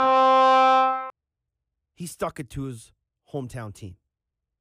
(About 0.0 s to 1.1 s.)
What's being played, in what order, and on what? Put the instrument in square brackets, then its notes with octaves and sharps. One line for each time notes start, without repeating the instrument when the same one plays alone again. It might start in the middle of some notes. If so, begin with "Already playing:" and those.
Already playing: [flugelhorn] C4